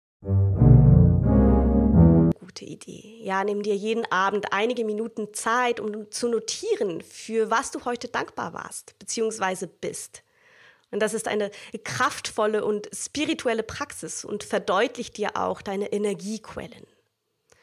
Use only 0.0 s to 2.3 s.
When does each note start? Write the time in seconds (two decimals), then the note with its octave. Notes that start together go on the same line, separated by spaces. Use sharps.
0.24 G2
0.56 A#1 D#2 B2 D3
0.90 F2
1.22 C2 G#2 C3 G#3 A#3 C#4
1.93 E2 G2